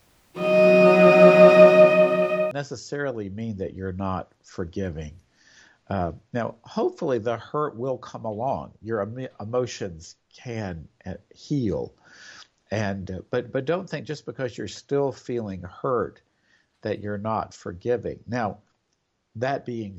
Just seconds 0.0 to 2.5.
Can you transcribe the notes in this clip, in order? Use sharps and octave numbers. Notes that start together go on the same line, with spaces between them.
F#3 D#5